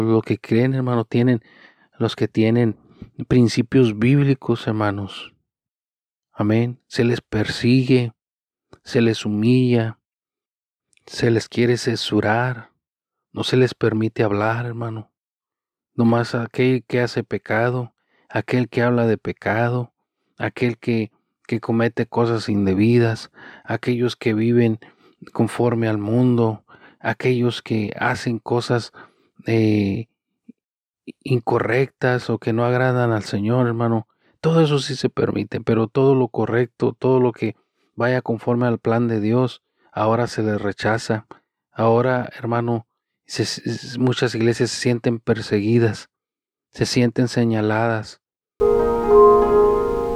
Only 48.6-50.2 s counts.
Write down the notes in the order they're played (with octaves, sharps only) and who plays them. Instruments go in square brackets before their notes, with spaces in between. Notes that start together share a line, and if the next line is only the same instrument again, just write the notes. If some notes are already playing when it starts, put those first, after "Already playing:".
Already playing: [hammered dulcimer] A#2 G#3 G#4 A#4
D#4
A#4
G#4
F4
C3 D#3 G#3 G#4